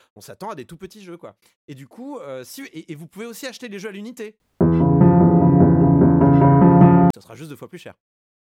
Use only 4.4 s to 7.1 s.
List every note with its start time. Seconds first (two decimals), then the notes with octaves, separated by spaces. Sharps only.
4.61 E2
4.80 C#3
5.01 F3
5.21 E2
5.41 C#3
5.60 E2
5.81 C#3
6.01 E2
6.21 C#3
6.41 C#3
6.61 F3
6.81 F3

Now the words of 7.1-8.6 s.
Ça sera juste deux fois plus cher.